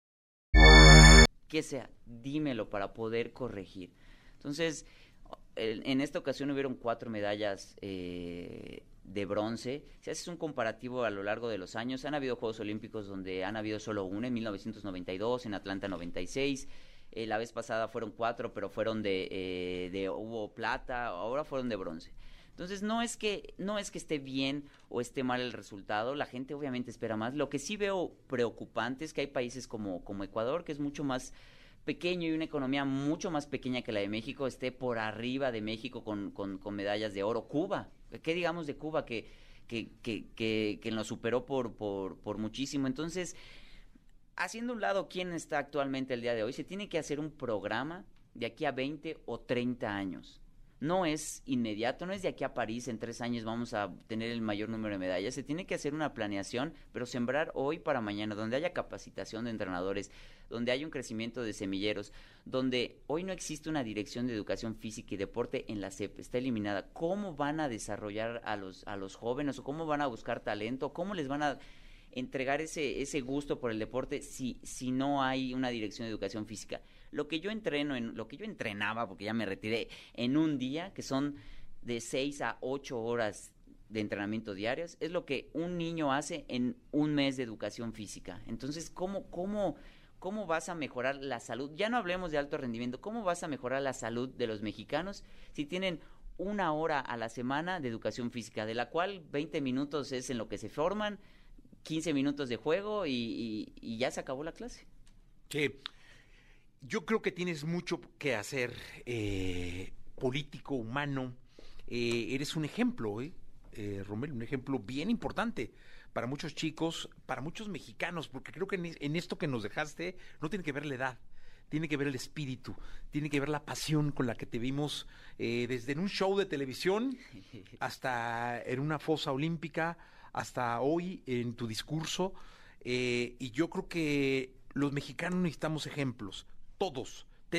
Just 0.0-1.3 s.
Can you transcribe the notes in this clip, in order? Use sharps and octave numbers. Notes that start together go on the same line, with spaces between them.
G#1 D#2 A6 C#7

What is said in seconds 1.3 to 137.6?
qué sea, dímelo para poder corregir. Entonces, En, esta ocasión hubieron cuatro medallas eh, de bronce. Si haces un comparativo a lo largo de los años, han habido Juegos Olímpicos donde han habido solo una, en 1992, en Atlanta 96. Eh, la vez pasada fueron cuatro, pero fueron de, eh, de hubo plata, ahora fueron de bronce. Entonces no es que no es que esté bien o esté mal el resultado, la gente obviamente espera más. Lo que sí veo preocupante es que hay países como como Ecuador que es mucho más pequeño y una economía mucho más pequeña que la de México esté por arriba de México con, con, con medallas de oro. Cuba, ¿qué digamos de Cuba que, que, que, que, que nos superó por, por, por muchísimo? Entonces, haciendo un lado quién está actualmente el día de hoy, se tiene que hacer un programa de aquí a 20 o 30 años no es inmediato, no es de aquí a París, en tres años vamos a tener el mayor número de medallas, se tiene que hacer una planeación, pero sembrar hoy para mañana, donde haya capacitación de entrenadores, donde haya un crecimiento de semilleros, donde hoy no existe una dirección de educación física y deporte en la CEP, está eliminada. ¿Cómo van a desarrollar a los, a los jóvenes o cómo van a buscar talento? ¿Cómo les van a entregar ese, ese gusto por el deporte si, si no hay una dirección de educación física. Lo que yo entreno, en, lo que yo entrenaba, porque ya me retiré, en un día, que son de 6 a 8 horas de entrenamiento diarias, es lo que un niño hace en un mes de educación física. Entonces, ¿cómo, cómo, cómo vas a mejorar la salud? Ya no hablemos de alto rendimiento, ¿cómo vas a mejorar la salud de los mexicanos si tienen una hora a la semana de educación física, de la cual 20 minutos es en lo que se forman, 15 minutos de juego y, ya se acabó la clase. Sí. Yo creo que tienes mucho que hacer, eh, político, humano. Eh, eres un ejemplo, ¿eh? ¿eh? Romel, un ejemplo bien importante para muchos chicos, para muchos mexicanos, porque creo que en, esto que nos dejaste no tiene que ver la edad, tiene que ver el espíritu, tiene que ver la pasión con la que te vimos desde en un show de televisión hasta en una fosa olímpica, hasta hoy en tu discurso. Eh, y yo creo que los mexicanos necesitamos ejemplos, todos. Te